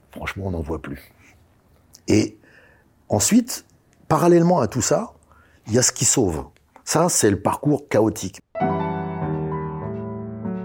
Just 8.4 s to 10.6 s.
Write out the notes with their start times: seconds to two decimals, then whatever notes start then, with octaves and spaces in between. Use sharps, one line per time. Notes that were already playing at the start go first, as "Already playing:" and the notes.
8.55 E5
8.60 F#2 E3 G3 F#5
8.69 B5
8.80 A5
9.21 D#2 D#3 G3
9.52 B5
9.82 A2 G3
10.42 F#3 A3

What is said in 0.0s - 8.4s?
Franchement, on n'en voit plus. Et ensuite, parallèlement à tout ça, il y a ce qui sauve. Ça, c'est le parcours chaotique.